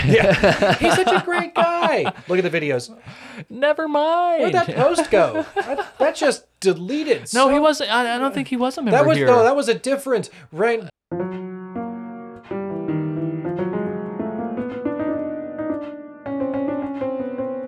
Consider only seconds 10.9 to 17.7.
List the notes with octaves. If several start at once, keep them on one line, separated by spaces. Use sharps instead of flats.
F3
F#3
A#3
G3
E3
D#3
E3
F3
F#3
G#3
G#3
A3
A#3
B3
B3
D4
D#4
D4
D#4
D#4
D4
C#4
C4
C#4
D4
C#4
C4
B3
C4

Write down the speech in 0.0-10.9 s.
Yeah, he's such a great guy. Look at the videos. Never mind. Where'd that post go? That, that just deleted. no, so- he wasn't. I, I don't think he was a member That was here. no, that was a different Rain.